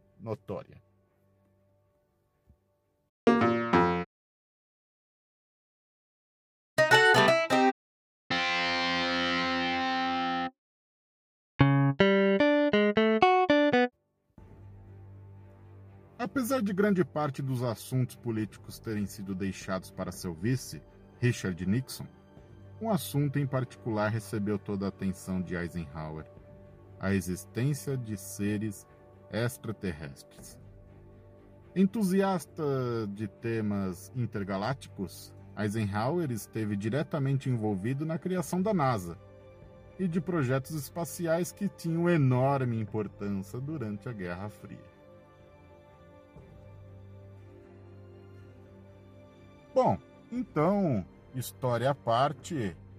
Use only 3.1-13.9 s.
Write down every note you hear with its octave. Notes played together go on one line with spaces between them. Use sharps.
A#3
A#2
F2
D#4
F#4 A4 F#5
G3 A3 B3
E4
C4 D#4 G4
C4 F4
C#3
G3
D4
G#3
A3
F#4
D4
B3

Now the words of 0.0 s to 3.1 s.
notória.